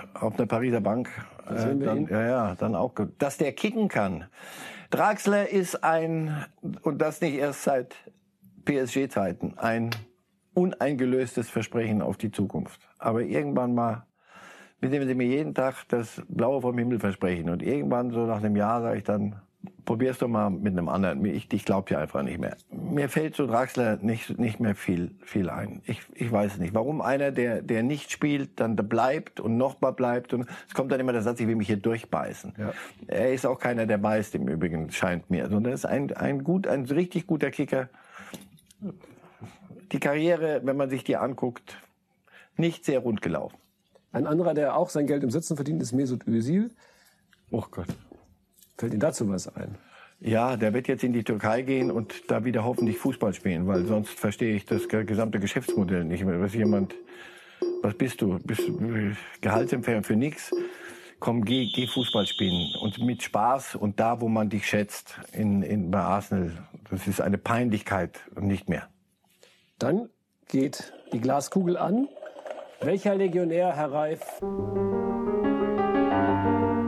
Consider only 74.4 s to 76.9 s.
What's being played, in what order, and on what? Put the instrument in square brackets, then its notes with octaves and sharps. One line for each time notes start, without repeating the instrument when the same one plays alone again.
[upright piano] G3
G#2
G3
A#3
G4
G#3
C#4
G#3
G4
C#4
G2
G2
A#3
A#3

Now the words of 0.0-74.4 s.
auf der Pariser Bank, äh, dann, ja, ja, dann auch, dass der kicken kann. Draxler ist ein, und das nicht erst seit PSG-Zeiten, ein uneingelöstes Versprechen auf die Zukunft. Aber irgendwann mal mit dem sie mir jeden Tag das Blaue vom Himmel versprechen. Und irgendwann so nach einem Jahr sage ich dann, probier's doch mal mit einem anderen. Ich, ich glaube dir einfach nicht mehr. Mir fällt so Draxler nicht, nicht mehr viel, viel ein. Ich, ich weiß nicht. Warum einer, der, der nicht spielt, dann da bleibt und nochmal bleibt. Und es kommt dann immer der Satz, ich will mich hier durchbeißen. Ja. Er ist auch keiner, der beißt im Übrigen, scheint mir. Sondern er ist ein, ein gut, ein richtig guter Kicker. Die Karriere, wenn man sich die anguckt, nicht sehr rund gelaufen. Ein anderer, der auch sein Geld im Sitzen verdient, ist Mesut Özil. Oh Gott. Fällt Ihnen dazu was ein? Ja, der wird jetzt in die Türkei gehen und da wieder hoffentlich Fußball spielen, weil sonst verstehe ich das gesamte Geschäftsmodell nicht mehr. Was jemand, was bist du? Bist du Gehaltsempfänger für nix? Komm, geh, geh Fußball spielen und mit Spaß und da, wo man dich schätzt, in, in bei Arsenal. Das ist eine Peinlichkeit und nicht mehr. Dann geht die Glaskugel an welcher Legionär, Herr Reif,